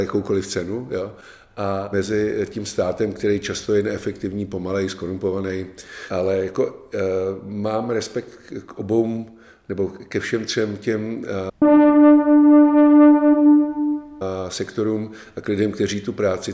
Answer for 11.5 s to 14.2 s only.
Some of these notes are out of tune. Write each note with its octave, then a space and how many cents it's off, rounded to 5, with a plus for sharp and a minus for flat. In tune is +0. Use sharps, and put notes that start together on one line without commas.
D4 +20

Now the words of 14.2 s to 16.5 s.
sektorům a k lidem, kteří tu práci